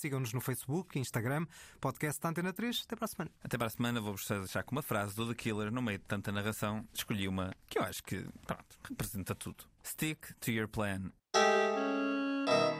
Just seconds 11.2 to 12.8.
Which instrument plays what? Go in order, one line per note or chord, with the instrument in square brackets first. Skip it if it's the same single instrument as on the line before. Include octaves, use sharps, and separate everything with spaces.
[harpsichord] G#3 A3 G#5 [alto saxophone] G4
[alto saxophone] C#4
[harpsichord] B2 D#3 [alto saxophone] E5